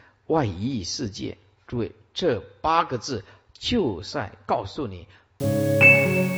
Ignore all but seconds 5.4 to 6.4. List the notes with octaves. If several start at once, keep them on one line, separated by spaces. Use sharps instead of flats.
G#2 C#3 C#5
C#3 C#7 E7
F#3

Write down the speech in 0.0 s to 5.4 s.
外移世界。诸位，这八个字就在告诉你：